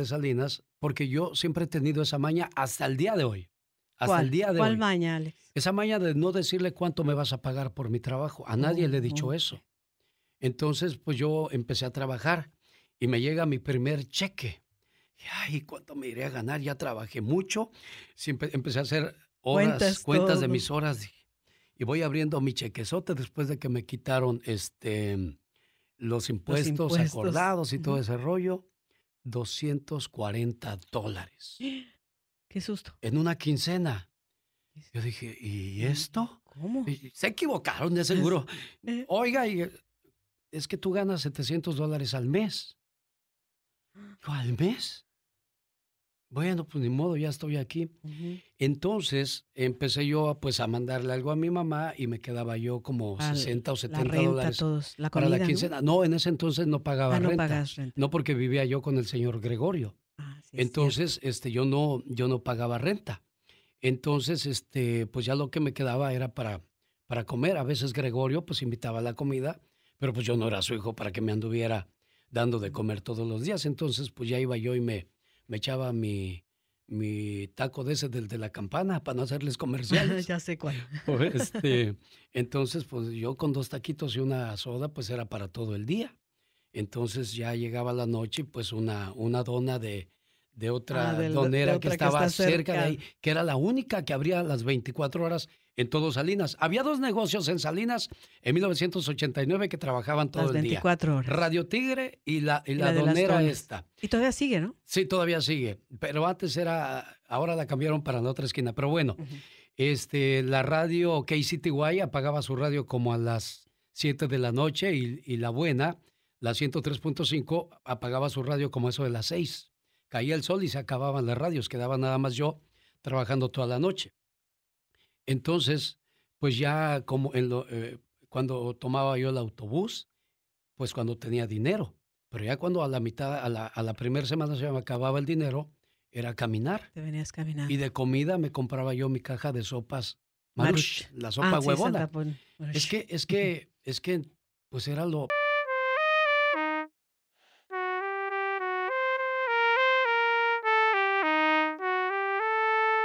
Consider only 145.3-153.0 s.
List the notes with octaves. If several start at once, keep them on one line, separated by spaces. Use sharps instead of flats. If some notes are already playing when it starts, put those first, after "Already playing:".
Already playing: D5
C5
D#5
D5
D#4
F#4
G4
G4
F#4
C5
C5
A#4
C5
A#4
A4
G4
D#4
F#4
G4
A4